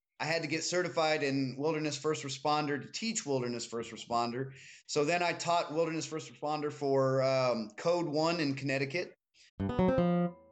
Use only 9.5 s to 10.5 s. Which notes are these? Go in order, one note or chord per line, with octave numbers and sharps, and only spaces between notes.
G2
B3
F#3
C4
F3